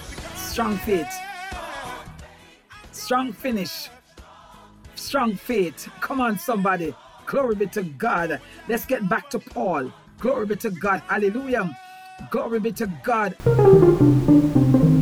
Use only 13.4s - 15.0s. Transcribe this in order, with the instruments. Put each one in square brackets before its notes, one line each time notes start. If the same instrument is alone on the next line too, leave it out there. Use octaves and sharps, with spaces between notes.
[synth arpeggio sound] C3 A#4
G#4
G4
D#3
F4
C3 D4
D#3 D4
C3 C4
C4
D#3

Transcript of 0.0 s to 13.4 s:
strong faith. Strong finish, strong faith. Come on, somebody. Glory be to God. Let's get back to Paul. Glory be to God. Hallelujah. Glory be to God.